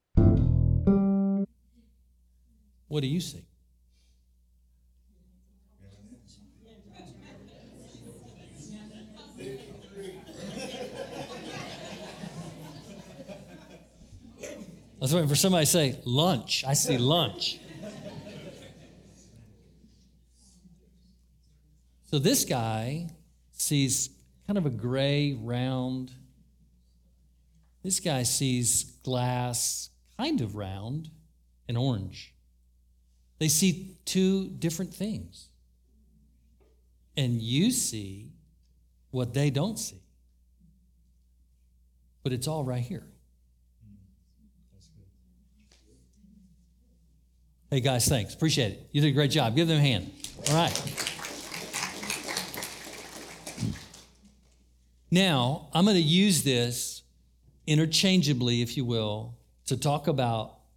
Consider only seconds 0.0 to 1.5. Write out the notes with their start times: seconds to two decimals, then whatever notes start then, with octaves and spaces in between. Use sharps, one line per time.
0.17 G1 F2 A2
0.37 E1
0.87 G3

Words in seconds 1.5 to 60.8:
What do you see? I was waiting for somebody to say lunch. I see lunch. So this guy sees kind of a gray, round. This guy sees glass kind of round and orange. They see two different things. And you see what they don't see. But it's all right here. Hey guys, thanks. Appreciate it. You did a great job. Give them a hand. All right. Now, I'm going to use this interchangeably, if you will, to talk about